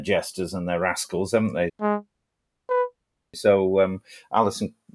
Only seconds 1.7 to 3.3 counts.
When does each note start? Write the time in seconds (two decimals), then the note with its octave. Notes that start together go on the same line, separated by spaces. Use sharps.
1.82 G#3
2.69 B4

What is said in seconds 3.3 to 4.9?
So um, Allison